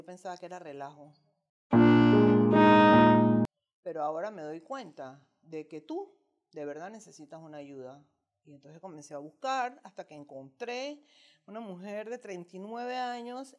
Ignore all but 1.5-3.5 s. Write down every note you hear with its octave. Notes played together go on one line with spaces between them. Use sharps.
A#2 D4
G#3
G#3 D#4
A#2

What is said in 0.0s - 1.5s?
pensaba que era relajo,